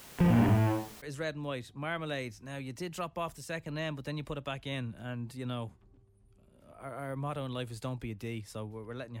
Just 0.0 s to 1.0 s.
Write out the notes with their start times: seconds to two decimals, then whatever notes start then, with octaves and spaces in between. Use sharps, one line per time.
0.20 F3
0.30 A#2
0.39 G2
0.48 A2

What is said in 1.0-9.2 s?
Is red and white. Marmalade. Now you did drop off the second name, but then you put it back in, and you know, our, our motto in life is "Don't be a D." So we're, we're letting you